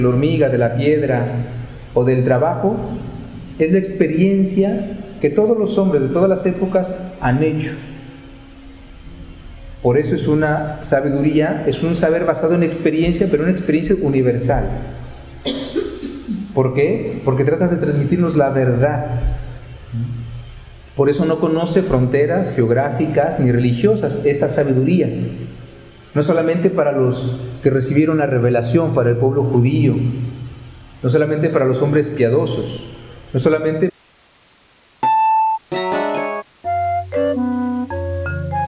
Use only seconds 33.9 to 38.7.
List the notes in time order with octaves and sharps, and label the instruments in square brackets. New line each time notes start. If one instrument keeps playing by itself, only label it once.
[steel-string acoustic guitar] A5
[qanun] F#3 E5 A#5
G#3 D4 E5 F#5
C#5 G#5
[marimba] F#2 [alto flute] F5
[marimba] C#4 B4 C5 [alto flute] D5
[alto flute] B3
[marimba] F2 [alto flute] C#5
[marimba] C#3 E3
[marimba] C5 [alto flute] G#5